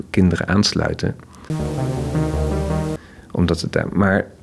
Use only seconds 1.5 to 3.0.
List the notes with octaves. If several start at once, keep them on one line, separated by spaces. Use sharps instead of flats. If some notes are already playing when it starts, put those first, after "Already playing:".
Already playing: D#3
D2
C3
D2
D#3
D2
G3
D#3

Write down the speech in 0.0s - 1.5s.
kinderen aansluiten